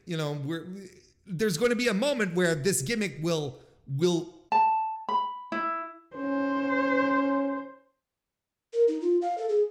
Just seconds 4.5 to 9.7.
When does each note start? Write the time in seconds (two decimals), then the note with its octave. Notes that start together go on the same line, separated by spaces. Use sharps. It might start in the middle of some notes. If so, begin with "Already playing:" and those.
4.52 A5
5.09 B5
5.52 E4
6.16 C#4 C5
8.73 A#4
8.88 D#4
9.02 F4
9.22 F5
9.38 A4
9.49 G#4